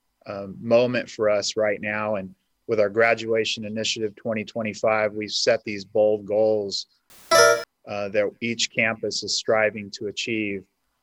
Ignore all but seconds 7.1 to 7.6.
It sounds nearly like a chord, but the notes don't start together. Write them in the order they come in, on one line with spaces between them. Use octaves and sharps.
E4 D5 A#4